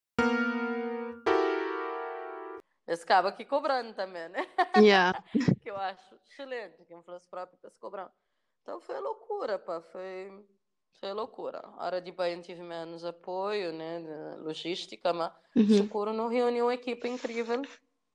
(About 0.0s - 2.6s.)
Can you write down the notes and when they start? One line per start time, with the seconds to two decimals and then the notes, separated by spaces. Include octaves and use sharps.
0.18 A#3 B3 A#4 F6
1.26 E4 F#4 G4 A4 A#4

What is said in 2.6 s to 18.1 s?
eles acabam aqui cobrando também, né? Yeah. que eu acho excelente, que fosse próprio para se cobrar. Então foi loucura, pá, foi, foi loucura. A hora de bem tive menos apoio, né, logística, mas uhum. Socorro não reuniu uma equipa incrível